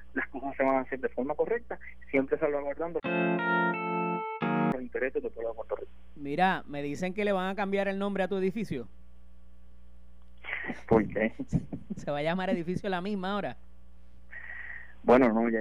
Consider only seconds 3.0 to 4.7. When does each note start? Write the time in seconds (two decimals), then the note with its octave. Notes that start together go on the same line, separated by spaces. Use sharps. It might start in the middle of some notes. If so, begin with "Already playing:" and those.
3.04 F3 A3 C#4 C5
3.39 A#4
3.74 A4
4.42 D#3 F#3 A#3 G#4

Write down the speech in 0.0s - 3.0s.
las cosas se van a hacer de forma correcta, siempre salvaguardando